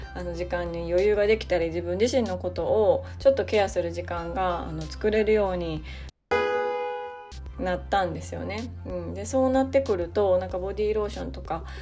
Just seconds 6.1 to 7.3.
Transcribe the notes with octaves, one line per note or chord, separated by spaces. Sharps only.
G#4 B4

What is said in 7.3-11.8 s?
なったんですよね。うん、でそうなってくるとなんかボディーローションとか